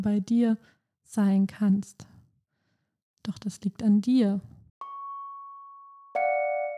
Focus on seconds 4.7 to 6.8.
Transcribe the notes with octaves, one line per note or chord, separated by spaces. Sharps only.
C#6
D5 F5 F#5 C#7